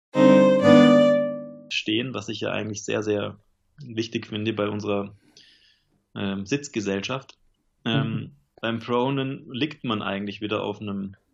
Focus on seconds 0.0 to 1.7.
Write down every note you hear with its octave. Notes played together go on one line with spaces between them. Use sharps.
D3 G3 C4 D#4 C5
G#2 D#3 B3 D4 D5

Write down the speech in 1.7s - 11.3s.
Stehen, was ich ja eigentlich sehr, sehr wichtig finde bei unserer ähm, Sitzgesellschaft. Ähm, mhm. Beim Pronen liegt man eigentlich wieder auf einem